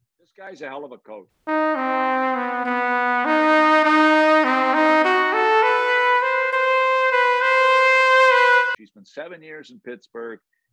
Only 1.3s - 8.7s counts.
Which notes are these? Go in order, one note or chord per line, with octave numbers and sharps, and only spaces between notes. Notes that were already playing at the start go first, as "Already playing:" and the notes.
D#4
C4
B3
B3
D#4
D#4
C4
D#4
F#4
A4
B4
C5
C5
B4
C5
B4